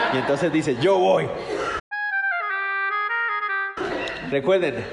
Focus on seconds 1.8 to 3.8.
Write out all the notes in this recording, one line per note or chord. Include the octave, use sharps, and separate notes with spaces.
G#5
G5
G5
F5
G#4
G4
G#4
A#4
G#4
G#4
G4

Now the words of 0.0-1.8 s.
Y entonces dice, yo voy.